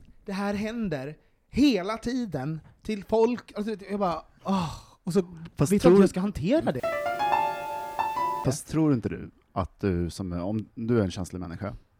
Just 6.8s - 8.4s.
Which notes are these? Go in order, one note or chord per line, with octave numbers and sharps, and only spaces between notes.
E5
D5
F5
G#5
A5
A5
B5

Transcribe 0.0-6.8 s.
det här händer hela tiden till folk, alltså, jag bara, åh, och så Fast vet tror- inte hur jag ska hantera det.